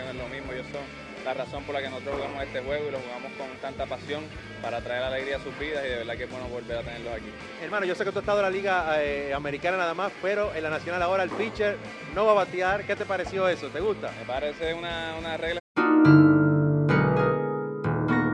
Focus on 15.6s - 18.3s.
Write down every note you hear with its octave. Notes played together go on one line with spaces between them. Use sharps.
A#3 D4 D#4 F4 F#4
G1 D3 E4 E6 F6
B1 G#3 A#4 B4 C#7
G#4 A#4
D#1
A#3 B3 C#6 A#6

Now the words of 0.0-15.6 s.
no es lo mismo. Ellos son la razón por la que nosotros jugamos este juego y lo jugamos con tanta pasión para traer alegría a sus vidas y de verdad que es bueno volver a tenerlos aquí. Hermano, yo sé que tú has estado en la liga eh, americana nada más, pero en la nacional ahora el pitcher no va a batear. ¿Qué te pareció eso? ¿Te gusta? Me parece una, una regla